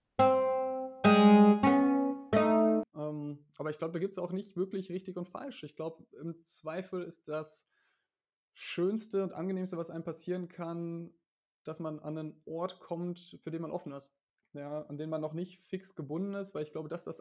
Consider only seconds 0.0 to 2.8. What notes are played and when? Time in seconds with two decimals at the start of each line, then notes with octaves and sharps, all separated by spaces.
0.19 C4
1.04 G3 G#3
1.63 B3 C#4
2.33 A3 D#4